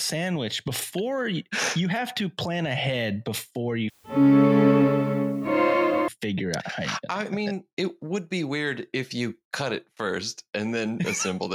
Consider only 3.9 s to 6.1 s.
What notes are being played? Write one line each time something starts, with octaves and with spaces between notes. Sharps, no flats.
C#3 G#3 C#4 A4
D#4 F4 C5 C#5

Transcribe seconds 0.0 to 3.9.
sandwich before you, you have to plan ahead before you